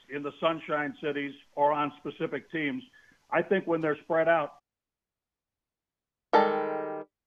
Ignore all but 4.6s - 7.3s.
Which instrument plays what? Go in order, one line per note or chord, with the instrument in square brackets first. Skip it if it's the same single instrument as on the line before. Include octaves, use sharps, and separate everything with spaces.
[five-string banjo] D#3 G3 G#3 A4